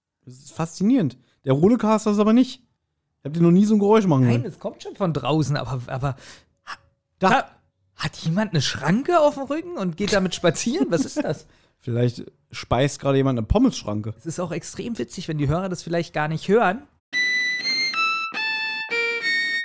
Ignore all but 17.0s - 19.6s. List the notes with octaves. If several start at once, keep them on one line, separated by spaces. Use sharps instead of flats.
B6
C7
E6
A5
A#4 D7
A#6 C#7